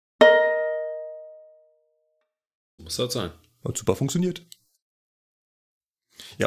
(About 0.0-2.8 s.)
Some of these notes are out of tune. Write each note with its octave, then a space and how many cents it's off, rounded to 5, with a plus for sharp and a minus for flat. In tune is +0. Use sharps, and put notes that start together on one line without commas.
A#4 +15 D#5 +0